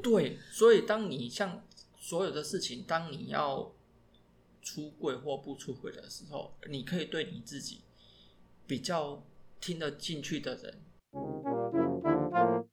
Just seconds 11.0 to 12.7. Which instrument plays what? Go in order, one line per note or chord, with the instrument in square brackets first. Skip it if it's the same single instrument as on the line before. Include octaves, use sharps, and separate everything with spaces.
[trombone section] C#2 C3 D#3 C#4
A#2 G3 A#3 C#4
F#2 C#3 F3 A#3 E4
D#2 D3 F3 E4
A2 F3 A#3 F4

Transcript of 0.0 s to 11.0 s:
对，所以当你像所有的事情，当你要出柜或不出柜的时候，你可以对你自己比较听得进去的人